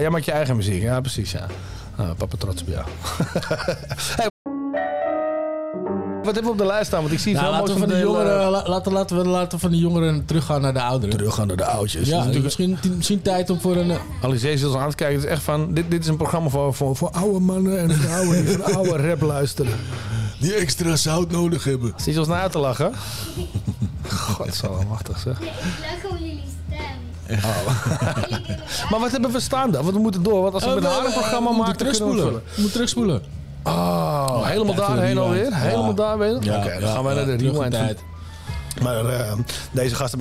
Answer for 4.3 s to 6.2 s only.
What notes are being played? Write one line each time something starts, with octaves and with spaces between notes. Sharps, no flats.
C#4
D5 E5 F#5 A#6
D#4 E5
F#3
G2 G3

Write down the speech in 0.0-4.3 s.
jij maakt je eigen muziek. Ja, precies, ja. Nou, papa trots op jou. hey,